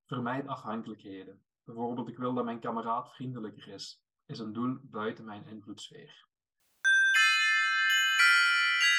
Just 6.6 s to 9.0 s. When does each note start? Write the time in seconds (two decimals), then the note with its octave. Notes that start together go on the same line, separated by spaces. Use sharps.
6.85 G6
7.14 E6 A6 C7 D#7 F#7
7.90 F#7
8.19 F6 B6 D7
8.81 G#6 B6 F7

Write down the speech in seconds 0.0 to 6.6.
Vermijd afhankelijkheden. Bijvoorbeeld, ik wil dat mijn kameraad vriendelijker is, is een doel buiten mijn invloedssfeer.